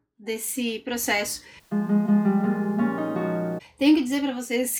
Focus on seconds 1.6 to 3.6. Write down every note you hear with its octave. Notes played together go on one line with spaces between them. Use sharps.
F3 G#3
G#3
F3 G#3
G3
A#2 G#3
A#2 C#4
D#4
F3 F#4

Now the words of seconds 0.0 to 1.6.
desse processo,